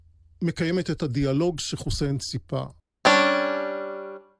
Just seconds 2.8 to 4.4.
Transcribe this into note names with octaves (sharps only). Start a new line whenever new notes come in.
G3 C#4 D4